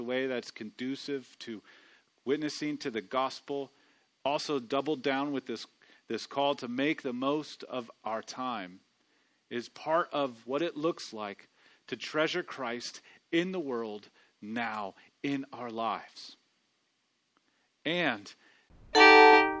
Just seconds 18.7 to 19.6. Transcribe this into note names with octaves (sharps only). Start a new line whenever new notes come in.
D#4 G4 A4 F#5 A5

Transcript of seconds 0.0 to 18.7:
way that's conducive to witnessing to the gospel, also doubled down with this, this call to make the most of our time is part of what it looks like to treasure Christ in the world now in our lives. And